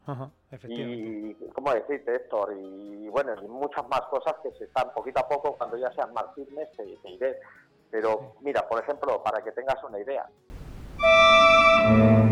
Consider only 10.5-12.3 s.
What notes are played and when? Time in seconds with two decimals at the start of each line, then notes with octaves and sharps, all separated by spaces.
11.02 E5 D6 E6
11.81 D#2 A2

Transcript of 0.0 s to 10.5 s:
Ajá, efectivamente. Y, ¿cómo decirte, Héctor? Y bueno, y muchas más cosas que se están poquito a poco, cuando ya sean más firmes, te, te diré. Pero mira, por ejemplo, para que tengas una idea,